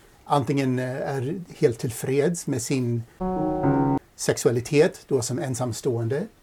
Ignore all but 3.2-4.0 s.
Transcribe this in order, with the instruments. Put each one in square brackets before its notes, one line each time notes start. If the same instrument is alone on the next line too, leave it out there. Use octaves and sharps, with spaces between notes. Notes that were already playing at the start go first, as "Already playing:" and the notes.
Already playing: [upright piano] F#3
D#3
C#2